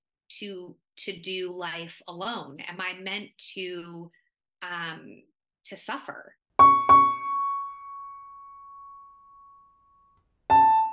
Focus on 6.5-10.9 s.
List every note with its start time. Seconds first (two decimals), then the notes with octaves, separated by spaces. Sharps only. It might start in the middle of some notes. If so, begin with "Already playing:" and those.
6.59 C#6
6.89 C#6
10.50 A5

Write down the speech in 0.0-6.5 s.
to to do life alone? Am I meant to um to suffer?